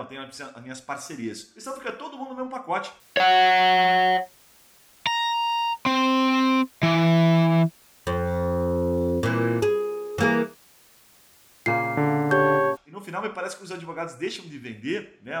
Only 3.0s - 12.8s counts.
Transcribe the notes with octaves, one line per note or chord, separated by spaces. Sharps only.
C#5 F#5
A#5
C4
E3
F2
A#2 E3
G#4
E3 A#3 G#4
A#2 C#3 A#3 C7
D3
G4 C#5 A5 G6